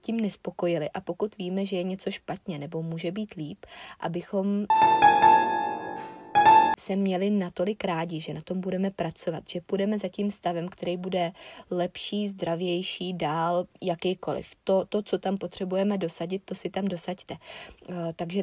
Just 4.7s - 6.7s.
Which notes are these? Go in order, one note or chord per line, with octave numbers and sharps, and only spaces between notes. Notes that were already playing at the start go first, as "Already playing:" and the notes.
Already playing: A5
A5
G#5
A5
G#5
A5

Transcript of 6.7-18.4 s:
se měli natolik rádi, že na tom budeme pracovat, že půjdeme za tím stavem, který bude lepší, zdravější, dál, jaký kdykoliv. To, to, co tam potřebujeme dosadit, to si tam dosaďte. Eh, takže